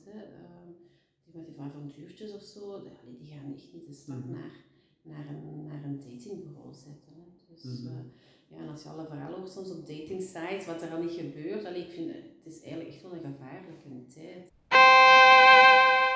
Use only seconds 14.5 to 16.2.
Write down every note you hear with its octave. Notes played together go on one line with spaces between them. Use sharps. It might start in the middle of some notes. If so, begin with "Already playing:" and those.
C5 G5